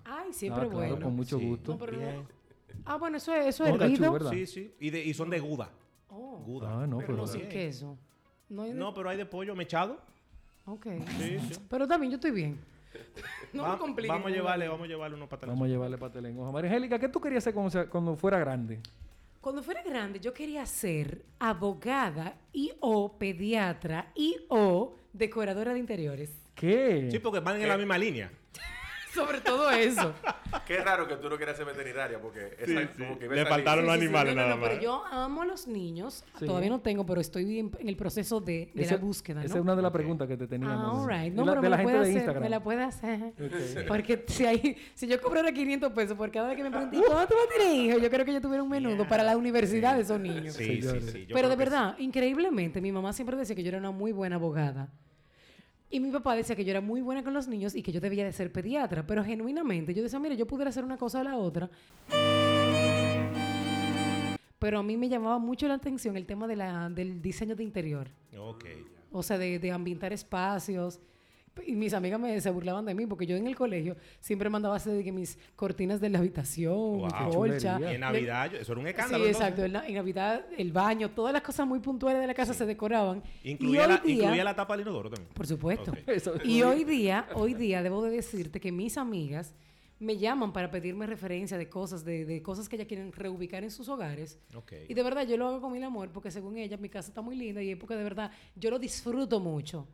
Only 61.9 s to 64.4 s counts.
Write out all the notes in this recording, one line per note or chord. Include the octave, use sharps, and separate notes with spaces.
G#2 D#3 B3 D5
D#5
G#2 D#3 G3 B3 D4 G5
G5
G5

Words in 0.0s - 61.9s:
Ay, siempre claro, bueno. con mucho Sí. gusto. Ah, bueno, eso es, eso hervido. Sí, sí. Y, de- y son de Guda. Oh, Guda. Ah, no, pero pero. no sin queso. No, hay de- No, pero hay de pollo mechado. Ok. Sí, sí. Pero también yo estoy bien. No Va- me compliques. vamos a llevarle, vamos a llevarle unos pasteles. Vamos a llevarle pastel en hoja. María Angélica, ¿qué tú querías hacer cuando, fuera grande? Cuando fuera grande, yo quería ser abogada y o pediatra y o decoradora de interiores. ¿Qué? Sí, porque van en la misma línea. Sobre todo eso. Qué raro que tú no quieras ser veterinaria porque esa, como que Le faltaron los Sí, sí, sí. animales No, no, nada más. pero yo amo a los niños. Sí. Todavía no tengo, pero estoy en, en el proceso de, de Esa- la búsqueda, ¿no? Esa es una de las preguntas que te teníamos. Ah, all right. No, de la, pero de me la la gente puede de hacer, Instagram. me la puede hacer. Ok. Porque si, hay, si yo cobrara 500 pesos por cada vez que me preguntan, ¿cuándo tú vas a tener hijos? Yo creo que yo tuviera un menudo para la universidad de esos niños. Sí, sí, sí. Pero de verdad, increíblemente, mi mamá siempre decía que yo era una muy buena abogada. Y mi papá decía que yo era muy buena con los niños y que yo debía de ser pediatra. Pero genuinamente, yo decía, mire, yo pudiera hacer una cosa o la otra,